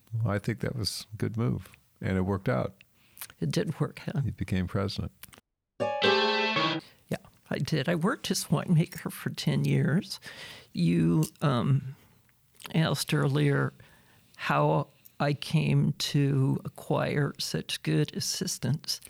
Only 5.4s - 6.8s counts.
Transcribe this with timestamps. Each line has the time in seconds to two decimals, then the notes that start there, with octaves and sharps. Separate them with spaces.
5.80 C#5 D5 G#5
6.03 A3 G4 G#4 C5 D5 A5
6.56 D#3 E3 C#5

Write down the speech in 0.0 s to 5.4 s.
Well, I think that was a good move, and it worked out. It did work out. You became president.